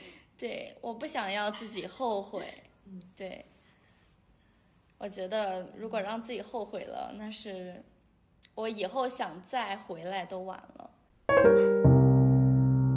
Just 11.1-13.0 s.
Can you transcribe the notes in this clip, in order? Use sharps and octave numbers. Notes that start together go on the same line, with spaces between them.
C#5
C5
G3 A#4
C2